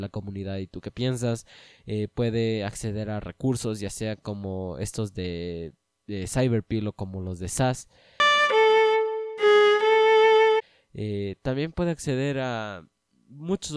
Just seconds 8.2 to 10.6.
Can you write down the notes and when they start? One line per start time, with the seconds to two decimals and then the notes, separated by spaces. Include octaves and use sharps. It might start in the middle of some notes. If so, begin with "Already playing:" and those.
Already playing: D5
8.53 A4
9.40 G#4
9.84 A4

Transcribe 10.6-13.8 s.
Eh, también puede acceder a muchos